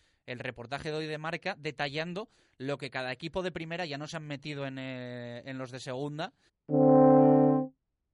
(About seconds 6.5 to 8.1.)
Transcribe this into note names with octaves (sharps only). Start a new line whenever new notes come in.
D3 C4